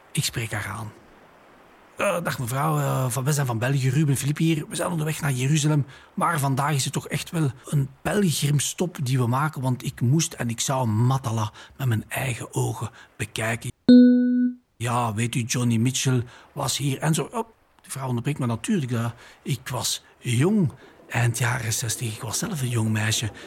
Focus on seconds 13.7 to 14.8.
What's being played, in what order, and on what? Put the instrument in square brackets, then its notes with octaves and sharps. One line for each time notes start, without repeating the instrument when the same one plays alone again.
[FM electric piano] B3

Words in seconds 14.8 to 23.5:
Ja, weet u, Johnny Mitchell was hier en zo. Oh, de vrouw onderbreekt me natuurlijk. ik was jong. Eind jaren 60, ik was zelf een jong meisje.